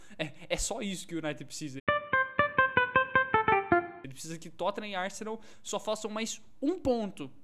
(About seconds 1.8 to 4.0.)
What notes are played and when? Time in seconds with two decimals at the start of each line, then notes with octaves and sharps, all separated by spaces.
1.89 D5
2.13 C5
2.39 D5
2.58 C5
2.77 B4
2.96 C5
3.15 C5
3.34 A4
3.48 A4
3.52 G4
3.72 F4